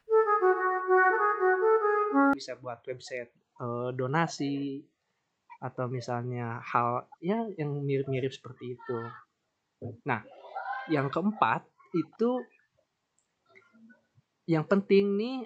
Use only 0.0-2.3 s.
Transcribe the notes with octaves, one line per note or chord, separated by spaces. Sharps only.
A4
G#4
F#4
F#4
F#4
A4
G#4
F#4
A4
G#4
C#4